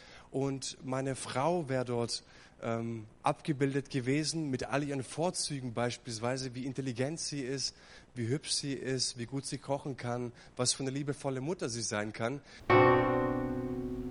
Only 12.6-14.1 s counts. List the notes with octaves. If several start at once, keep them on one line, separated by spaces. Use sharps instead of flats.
B2 C4 D4 F#4